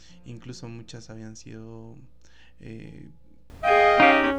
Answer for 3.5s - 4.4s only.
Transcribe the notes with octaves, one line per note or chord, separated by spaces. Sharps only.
G#4 D#5 F5 G5
C#4 D#4 G4